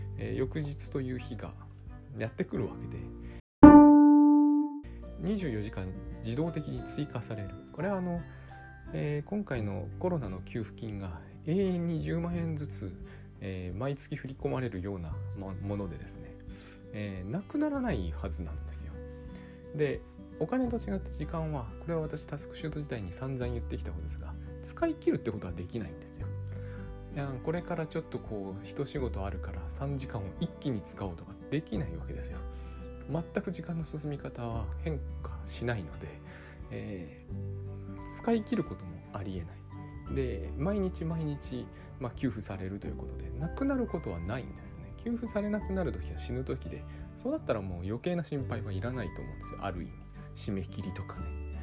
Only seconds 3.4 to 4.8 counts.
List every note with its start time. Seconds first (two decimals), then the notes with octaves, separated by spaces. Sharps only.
3.63 D4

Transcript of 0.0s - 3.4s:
えー、翌日という日がやってくるわけで